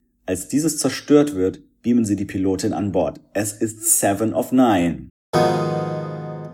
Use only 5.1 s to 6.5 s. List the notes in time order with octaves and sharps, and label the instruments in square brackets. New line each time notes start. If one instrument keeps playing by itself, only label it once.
[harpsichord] G#2 B2 D#3 F3 B3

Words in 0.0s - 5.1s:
Als dieses zerstört wird, beamen sie die Pilotin an Bord. Es ist Seven of Nine.